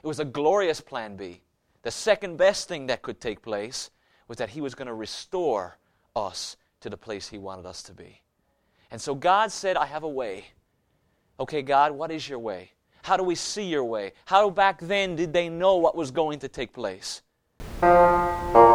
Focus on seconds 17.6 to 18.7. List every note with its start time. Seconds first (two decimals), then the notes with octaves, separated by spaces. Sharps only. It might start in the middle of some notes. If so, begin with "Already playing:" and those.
17.82 F3
18.55 A#2